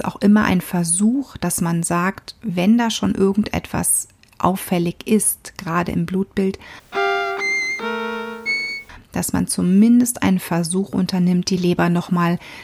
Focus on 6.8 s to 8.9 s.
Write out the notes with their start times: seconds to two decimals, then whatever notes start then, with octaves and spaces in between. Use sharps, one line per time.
6.93 G4 F5
7.40 C7
7.80 A3 A#4
8.46 C#7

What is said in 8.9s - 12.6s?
dass man zumindest einen Versuch unternimmt, die Leber nochmal